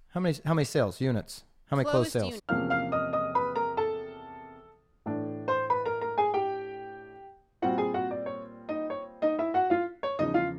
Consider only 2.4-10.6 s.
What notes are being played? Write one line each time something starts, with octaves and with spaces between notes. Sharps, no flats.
E2 C3 F3 A#3 C#4 F5 F6
F5 F6
D#5 D#6
D#5 D#6
B4 B5
A#4 A#5
A4 A5
A2 E3 A3 D4
C5 C6
B4 B5
A#4 A#5
A#4 A#5
G#4 G#5
G4 G5
A#2 G3 C4 F4 F#4 F#5
G#4 G#5
F#4 F#5
D5
C#5
D#4 D#5
C#5
D#4 D#5
E4 E5
F#4 F#5
F4 F5
C#5
E2 C#3 F3 D#4 D#5
F4 F5